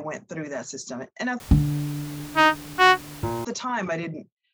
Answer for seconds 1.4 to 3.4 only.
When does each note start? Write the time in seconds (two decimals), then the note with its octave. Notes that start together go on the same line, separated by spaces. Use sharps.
1.51 D3
2.37 D#4
2.79 F#4
3.23 A#2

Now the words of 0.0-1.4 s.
went through that system. And at